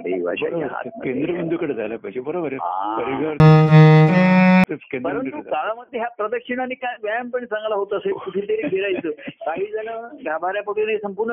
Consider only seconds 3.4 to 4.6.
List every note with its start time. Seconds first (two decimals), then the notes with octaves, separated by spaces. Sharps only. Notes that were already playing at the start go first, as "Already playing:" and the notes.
Already playing: D#3
3.72 D#3
4.14 F#3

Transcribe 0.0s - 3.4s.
देव अशा. केंद्रबिंदूकडे जायला पाहिजे बरोबर आहे हा.